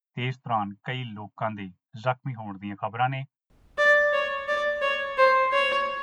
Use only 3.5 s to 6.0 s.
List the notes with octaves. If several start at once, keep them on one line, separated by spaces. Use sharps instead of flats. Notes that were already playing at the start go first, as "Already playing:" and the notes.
D5
C#5
D5
C#5
C5
C#5